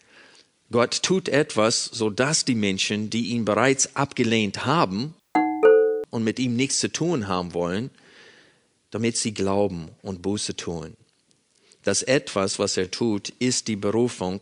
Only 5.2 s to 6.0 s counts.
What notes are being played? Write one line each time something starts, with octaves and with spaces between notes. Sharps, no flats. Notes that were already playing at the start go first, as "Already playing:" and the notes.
D#4 F#5
A4 C5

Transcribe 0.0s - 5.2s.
Gott tut etwas, so dass die Menschen, die ihn bereits abgelehnt haben